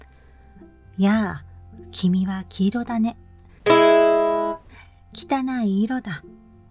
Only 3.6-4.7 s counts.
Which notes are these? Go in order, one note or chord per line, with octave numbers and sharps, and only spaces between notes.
G#3 E4